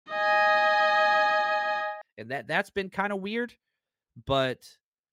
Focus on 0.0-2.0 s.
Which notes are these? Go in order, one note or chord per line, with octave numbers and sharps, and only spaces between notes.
D#5 G#5